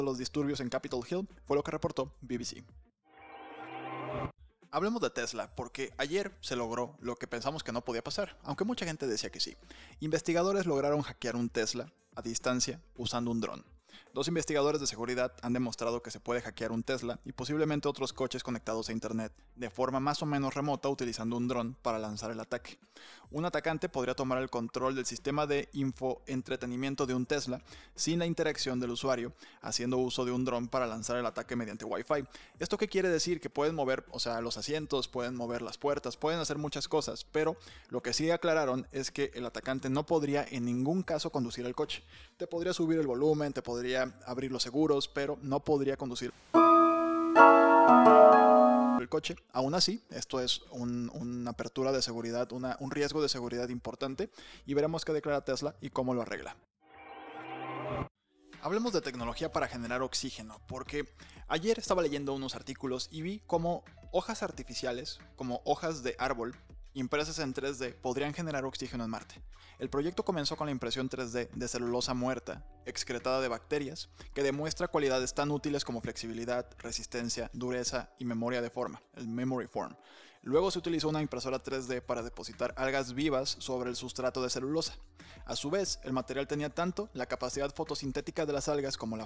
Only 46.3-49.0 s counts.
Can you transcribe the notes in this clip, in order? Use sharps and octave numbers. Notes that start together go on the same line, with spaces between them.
E4 D6 D#6
C#4 A#4 E5 A5
B3 E5
A3 D#5
G#5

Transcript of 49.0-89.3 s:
el coche. Aún así, esto es una apertura de seguridad, un riesgo de seguridad importante y veremos qué declara Tesla y cómo lo arregla. Hablemos de tecnología para generar oxígeno, porque ayer estaba leyendo unos artículos y vi cómo hojas artificiales, como hojas de árbol, impresas en 3D podrían generar oxígeno en Marte. El proyecto comenzó con la impresión 3D de celulosa muerta, excretada de bacterias, que demuestra cualidades tan útiles como flexibilidad, resistencia, dureza y memoria de forma, el memory form. Luego se utilizó una impresora 3D para depositar algas vivas sobre el sustrato de celulosa. A su vez, el material tenía tanto la capacidad fotosintética de las algas como la